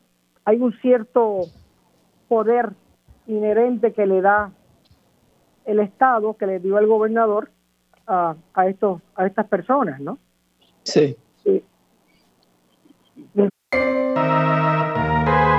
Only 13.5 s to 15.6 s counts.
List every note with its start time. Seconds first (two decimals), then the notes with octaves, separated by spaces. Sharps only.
13.72 C4 D5 C7
14.16 D#3 A#4 E5
14.95 D#2 A#4
15.26 G#4 B4 C5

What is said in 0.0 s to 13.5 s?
hay un cierto poder inherente que le da el Estado, que le dio el gobernador a, a estos a estas personas, ¿no? Sí. sí. O